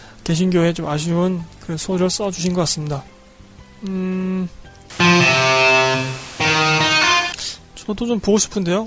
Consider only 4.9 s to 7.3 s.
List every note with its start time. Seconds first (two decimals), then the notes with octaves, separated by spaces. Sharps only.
5.00 F3
5.20 C3
6.40 D#3
6.81 D#4
7.01 F4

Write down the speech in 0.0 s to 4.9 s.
개신교에 좀 아쉬운 그런 소리를 써주신 것 같습니다. 음,